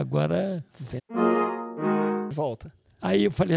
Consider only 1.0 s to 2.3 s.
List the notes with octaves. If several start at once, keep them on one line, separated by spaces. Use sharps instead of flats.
F#3 A#3 F4 G#4 D#5
D#3 G#3 D#4 F#4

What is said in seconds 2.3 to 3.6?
volta. Aí eu falei